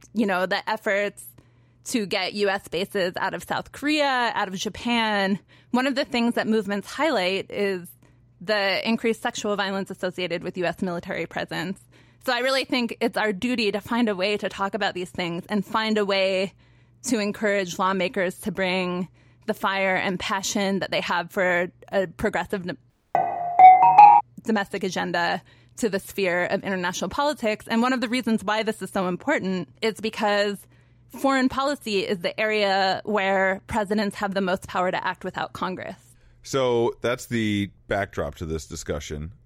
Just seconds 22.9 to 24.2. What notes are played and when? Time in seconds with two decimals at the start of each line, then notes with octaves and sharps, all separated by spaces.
23.15 F5
23.59 F#5
23.82 A#5
23.98 G#5